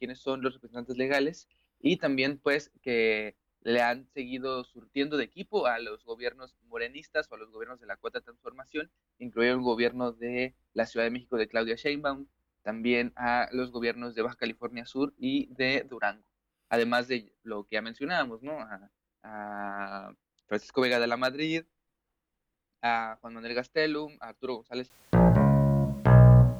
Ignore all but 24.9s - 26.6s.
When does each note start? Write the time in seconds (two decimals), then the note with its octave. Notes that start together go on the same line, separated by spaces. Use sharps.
25.13 A#1
25.35 C#2
26.05 B1